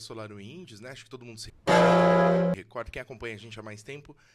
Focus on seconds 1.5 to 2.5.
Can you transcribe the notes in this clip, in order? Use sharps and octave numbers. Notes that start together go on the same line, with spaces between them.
G2 A#2 F3 E4 G#4 C#5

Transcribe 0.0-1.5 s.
SolarWinds, né? Acho que todo mundo se